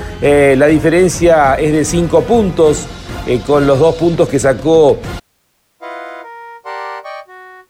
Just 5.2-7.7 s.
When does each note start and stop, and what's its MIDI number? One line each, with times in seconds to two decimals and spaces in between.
5.82 6.21 64
5.82 6.21 65
5.82 6.21 71
5.82 6.21 75
5.82 6.21 77
5.82 6.21 78
6.23 6.56 70
6.65 6.98 67
6.65 6.98 70
6.65 6.98 74
6.65 6.98 78
6.65 6.98 81
6.65 6.98 84
7.04 7.20 74
7.04 7.20 75
7.04 7.20 79
7.04 7.20 85
7.28 7.60 66